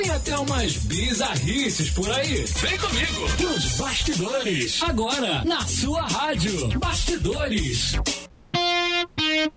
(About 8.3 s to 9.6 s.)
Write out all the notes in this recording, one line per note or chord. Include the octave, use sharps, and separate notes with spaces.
F4
D#4